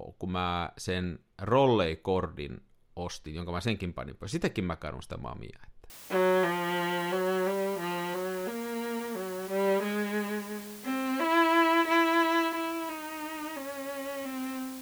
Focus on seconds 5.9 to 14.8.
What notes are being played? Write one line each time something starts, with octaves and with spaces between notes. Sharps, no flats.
F#3
F3
F#3
G3
F3
F#3
A#3
F#3
G3
G#3
C4
E4
E4
E4
D#4
C#4
C4